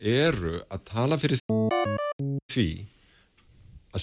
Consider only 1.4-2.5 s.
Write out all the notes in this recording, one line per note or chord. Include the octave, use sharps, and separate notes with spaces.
A2 A3
F4 D5 F#5
G#2 C#5
D5
C#3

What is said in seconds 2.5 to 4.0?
því að